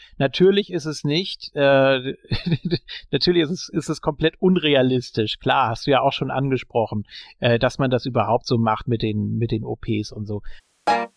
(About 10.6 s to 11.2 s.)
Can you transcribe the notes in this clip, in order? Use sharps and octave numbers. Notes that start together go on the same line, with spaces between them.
G3 A#3 F4 G#5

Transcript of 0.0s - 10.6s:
Natürlich ist es nicht, äh, natürlich ist es, ist es komplett unrealistisch. Klar, hast du ja auch schon angesprochen, äh, dass man das überhaupt so macht mit den mit den OPs und so.